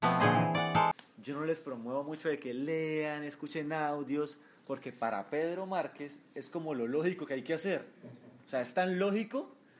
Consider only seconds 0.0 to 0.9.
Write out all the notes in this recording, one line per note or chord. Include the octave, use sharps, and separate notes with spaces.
B2 F3 A3 B3 C4
A#2 D3 G#4 C5 D#5
E3
D5 F#5
G#3 A4 A#4 C5 A5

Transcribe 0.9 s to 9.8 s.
yo no les promuevo mucho de que lean, escuchen audios, porque para Pedro Márquez es como lo lógico que hay que hacer. O sea, es tan lógico